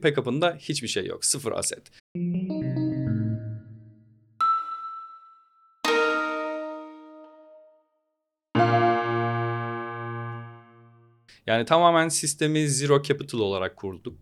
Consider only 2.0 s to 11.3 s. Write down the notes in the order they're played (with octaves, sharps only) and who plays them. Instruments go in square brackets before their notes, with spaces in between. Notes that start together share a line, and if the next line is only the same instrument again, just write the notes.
[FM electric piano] F3
F#3
D#4
C3
D#4
C3
A2
[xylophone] E6
[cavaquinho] D#4 A#4
[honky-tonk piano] A#2 F5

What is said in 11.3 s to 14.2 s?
Yani tamamen sistemi zero capital olarak kurduk.